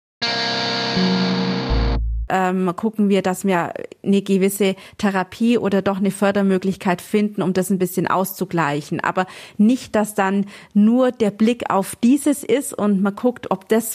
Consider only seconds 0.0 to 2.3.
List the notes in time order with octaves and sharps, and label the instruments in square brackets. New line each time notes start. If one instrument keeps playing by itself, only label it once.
[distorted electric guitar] C2 A#3
[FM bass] F#3
A1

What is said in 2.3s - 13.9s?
ähm, gucken wir, dass wir eine gewisse Therapie oder doch eine Fördermöglichkeit finden, um das ein bisschen auszugleichen. Aber nicht dass dann nur der Blick auf dieses ist und man guckt, ob das